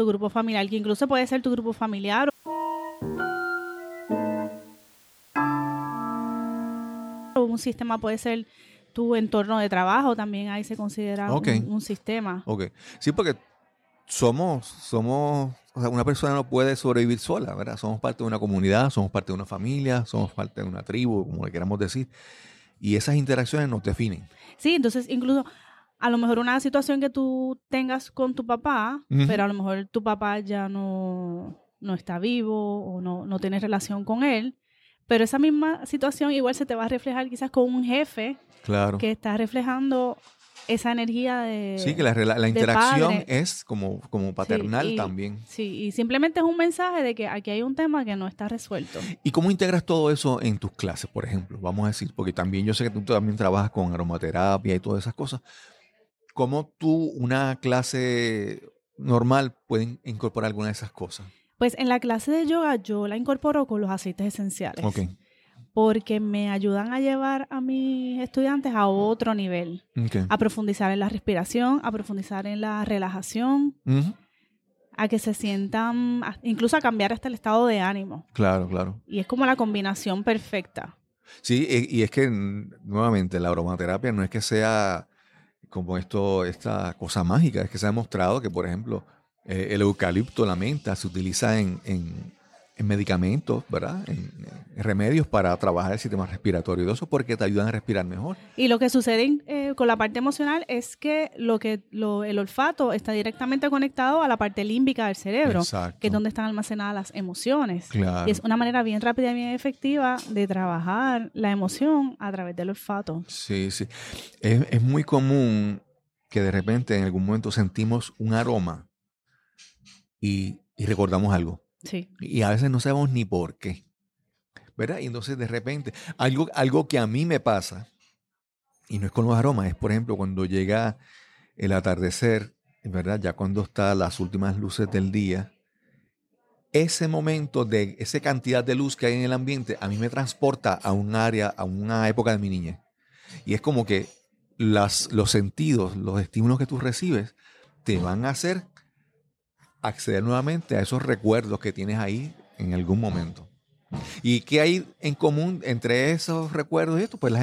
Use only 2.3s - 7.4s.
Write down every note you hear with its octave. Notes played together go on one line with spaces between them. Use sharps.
E4 D#5 A#5 B5
D#2
F4 F#5 F6 F#6
E5
A2 A3 D#4 B4 C5 A5
C#3 D4 E4 A5 D6
A#3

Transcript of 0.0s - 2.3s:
tu grupo familiar, que incluso puede ser tu grupo familiar